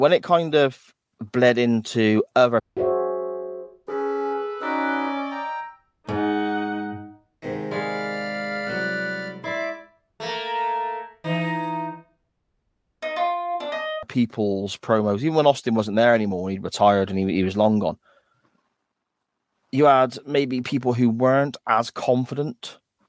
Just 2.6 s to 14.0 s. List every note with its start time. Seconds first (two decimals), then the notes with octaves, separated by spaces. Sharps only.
2.77 F#4 G#4 C5 C#5 E5
3.88 C#4 G#4 A4 B4
4.62 C#4 D#4 F#4 B4 D5 D#5 E6
5.31 G5 A#5
6.09 G#2 D#4 F#5
7.42 G#2 C3 D#3
7.71 G#3 D5 F5 B5 F6
8.67 C2 F#3 F#5
9.44 E4 D5 E5 C6 D6
10.20 A3 A#3
11.24 E3 D#4
13.02 D#4
13.16 F4
13.60 D4
13.72 D#5